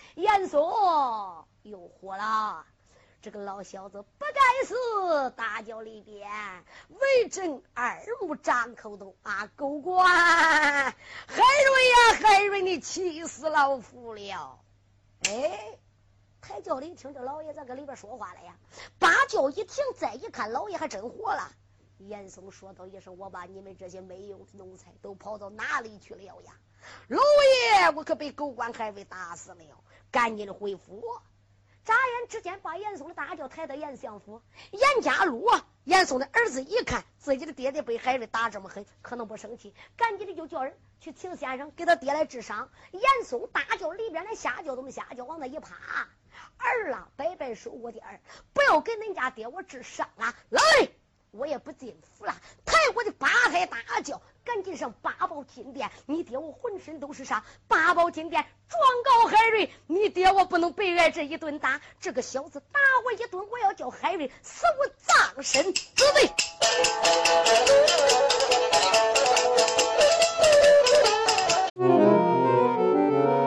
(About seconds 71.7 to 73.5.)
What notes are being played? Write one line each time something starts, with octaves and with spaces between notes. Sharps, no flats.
C3 F#4
F4
G#3 D#4
E4
F3 A#4
C3
B2 C5
B3 B4
A#4
F#3 A4
D4 G4
C#3 A4
B3 A#4